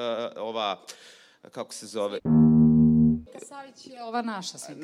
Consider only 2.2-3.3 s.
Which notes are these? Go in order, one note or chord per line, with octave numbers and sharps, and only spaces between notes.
D#2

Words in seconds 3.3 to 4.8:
Svenka Savić je ova naša Svenka.